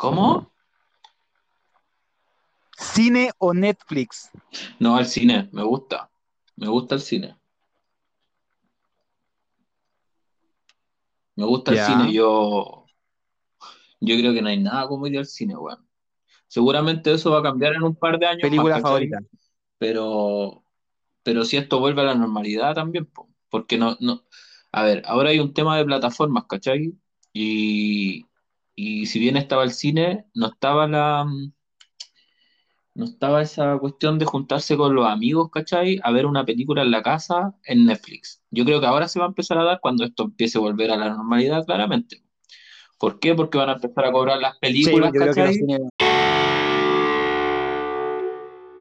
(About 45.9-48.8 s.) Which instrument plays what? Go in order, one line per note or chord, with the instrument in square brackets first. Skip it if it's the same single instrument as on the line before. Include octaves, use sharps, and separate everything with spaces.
[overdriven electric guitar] F#4 A4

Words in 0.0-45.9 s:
¿Cómo? ¿Cine o Netflix? No, al cine, me gusta. Me gusta el cine. Me gusta el cine. Yo, yo creo que no hay nada como ir al cine, weón. Seguramente eso va a cambiar en un par de años ¿Película favorita? Pero, pero si esto vuelve a la normalidad también, po, porque no, no, a ver, ahora hay un tema de plataformas, ¿cachai? Y, y si bien estaba el cine, no estaba la, no estaba esa cuestión de juntarse con los amigos, ¿cachai? A ver una película en la casa en Netflix. Yo creo que ahora se va a empezar a dar cuando esto empiece a volver a la normalidad, claramente. ¿Por qué? Porque van a empezar a cobrar las Sí, películas, los ¿cachai?